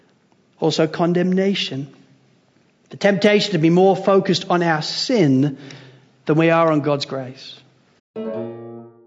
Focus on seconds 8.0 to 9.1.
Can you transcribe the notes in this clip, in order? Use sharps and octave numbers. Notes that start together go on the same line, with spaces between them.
A3
F#2
A#2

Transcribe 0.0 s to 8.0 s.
Also, condemnation. The temptation to be more focused on our sin than we are on God's grace.